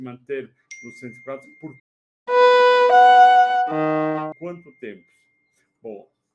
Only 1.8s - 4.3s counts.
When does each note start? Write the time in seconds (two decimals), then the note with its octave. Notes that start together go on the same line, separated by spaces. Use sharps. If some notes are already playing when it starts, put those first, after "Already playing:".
2.31 B4
2.92 F#5
3.70 D#3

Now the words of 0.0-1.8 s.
manter no 104 por